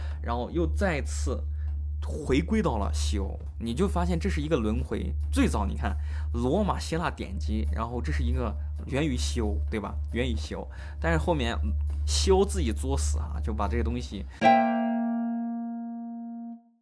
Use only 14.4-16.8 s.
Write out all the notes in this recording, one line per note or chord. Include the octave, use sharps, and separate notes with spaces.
A#3 C5 E5 G5